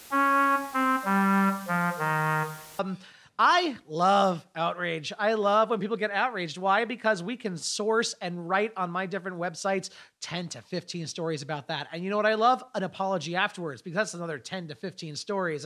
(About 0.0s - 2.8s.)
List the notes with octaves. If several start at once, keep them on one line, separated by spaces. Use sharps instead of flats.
C#4
C4
G3
F3
D#3